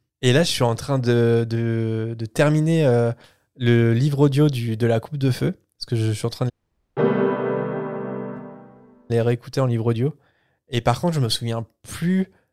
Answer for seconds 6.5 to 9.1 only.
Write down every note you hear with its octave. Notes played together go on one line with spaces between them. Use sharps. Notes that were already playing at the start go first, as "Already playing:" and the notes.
C3 D#3 G3 A3 B3